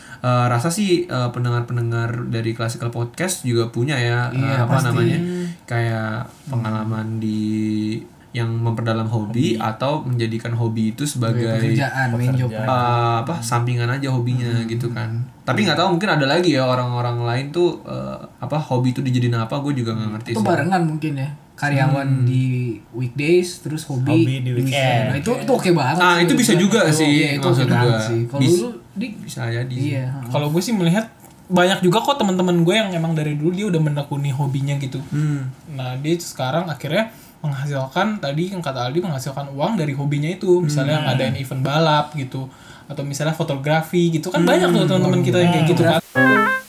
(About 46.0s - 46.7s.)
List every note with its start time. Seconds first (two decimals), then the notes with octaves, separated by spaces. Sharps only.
46.15 C3 C4 C#5
46.26 G#3 C5
46.36 A4
46.46 C5